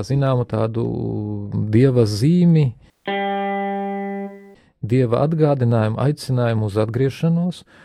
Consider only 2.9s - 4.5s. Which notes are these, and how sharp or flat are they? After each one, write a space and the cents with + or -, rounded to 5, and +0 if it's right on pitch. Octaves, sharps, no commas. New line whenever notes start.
G3 +20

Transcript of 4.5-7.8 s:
dieva atgādinājumu, aicinājumu uz atgriešanos,